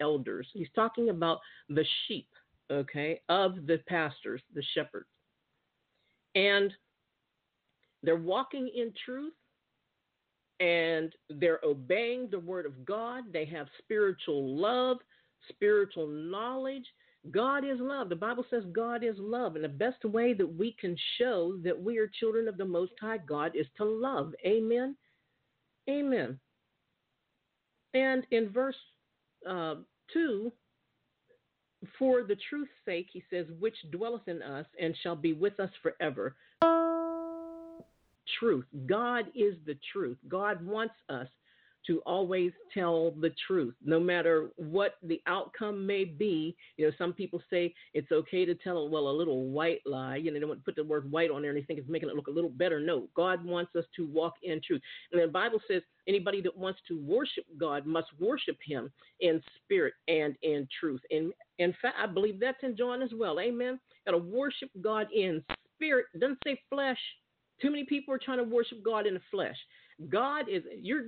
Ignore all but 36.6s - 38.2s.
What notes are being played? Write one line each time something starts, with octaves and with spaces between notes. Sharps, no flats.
E4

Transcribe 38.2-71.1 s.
Truth. God is the truth. God wants us to always tell the truth, no matter what the outcome may be. You know, some people say it's okay to tell, well, a little white lie. You know, they want to put the word white on there and they think it's making it look a little better. No, God wants us to walk in truth. And the Bible says anybody that wants to worship God must worship Him in spirit and in truth. And in fact, I believe that's in John as well. Amen. Got to worship God in spirit. It doesn't say flesh. Too many people are trying to worship God in the flesh. God is you're